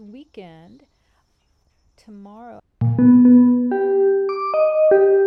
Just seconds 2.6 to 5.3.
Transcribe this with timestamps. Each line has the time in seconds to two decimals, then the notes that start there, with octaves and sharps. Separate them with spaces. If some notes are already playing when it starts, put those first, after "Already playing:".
2.81 A#2
2.99 B3
3.25 B3
3.71 G4
4.29 D6
4.54 D#5
4.91 G4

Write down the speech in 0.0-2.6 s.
weekend, tomorrow